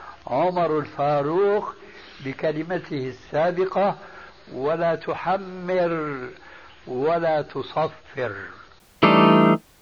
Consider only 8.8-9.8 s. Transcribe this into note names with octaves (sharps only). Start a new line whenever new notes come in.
E3 G3 A3 D4 D#4